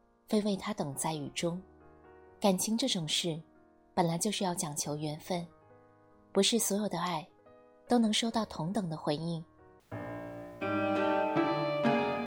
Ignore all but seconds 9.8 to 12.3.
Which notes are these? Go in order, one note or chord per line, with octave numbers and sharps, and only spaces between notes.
A#1
G#2 G3 D#4 D7
A3 D#4 G4 A4 D#5
D3 E4 D5
F#2 C#3 G#3 A#3 G#4 G#6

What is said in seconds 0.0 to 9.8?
非为他等在雨中？感情这种事，本来就是要讲求缘分，不是所有的爱都能收到同等的回应，